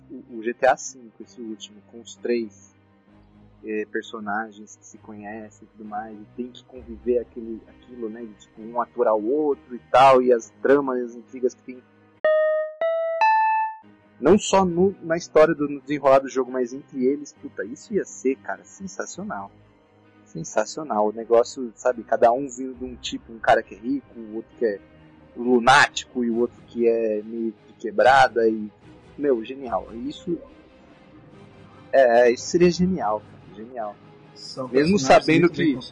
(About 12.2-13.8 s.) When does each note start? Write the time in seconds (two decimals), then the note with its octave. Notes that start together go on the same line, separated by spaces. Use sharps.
12.25 D#5
12.81 E5
13.21 A5